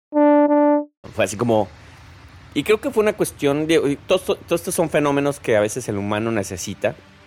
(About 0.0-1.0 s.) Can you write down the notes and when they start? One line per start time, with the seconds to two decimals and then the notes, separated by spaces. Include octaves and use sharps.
0.15 D4
0.49 D4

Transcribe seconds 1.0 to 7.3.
Fue así como. Y creo que fue una cuestión de. y Todos, todos estos son fenómenos que a veces el humano necesita.